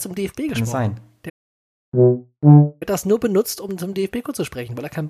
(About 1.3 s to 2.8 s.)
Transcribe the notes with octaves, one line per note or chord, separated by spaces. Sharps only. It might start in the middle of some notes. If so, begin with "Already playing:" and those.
B2
D3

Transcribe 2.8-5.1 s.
hat das nur benutzt, um zum DFB kurz zu sprechen, weil er keinen